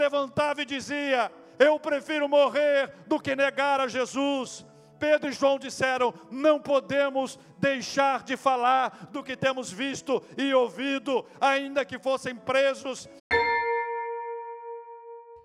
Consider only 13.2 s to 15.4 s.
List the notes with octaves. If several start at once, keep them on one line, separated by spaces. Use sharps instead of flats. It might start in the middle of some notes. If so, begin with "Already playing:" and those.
A#4 A6 C7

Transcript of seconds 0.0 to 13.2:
levantava e dizia: Eu prefiro morrer do que negar a Jesus. Pedro e João disseram: não podemos deixar de falar do que temos visto e ouvido, ainda que fossem presos,